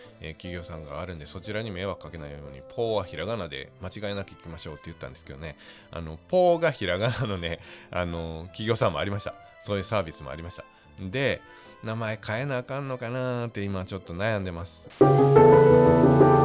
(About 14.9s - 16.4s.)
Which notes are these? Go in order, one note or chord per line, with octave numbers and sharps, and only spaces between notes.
C#3 G4
C#3 G#4
E2 A4
E2 B4
E2
E2
C#3 G4
G4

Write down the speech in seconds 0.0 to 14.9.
えー、企業さんがあるんで、そちらに迷惑かけないように、ポーはひらがなで間違いなく聞きましょうって言ったんですけどね、あの、ポーがひらがなのね、あの、企業さんもありました。そういうサービスもありました。で、名前変えなあかんのかなーって今ちょっと悩んでます。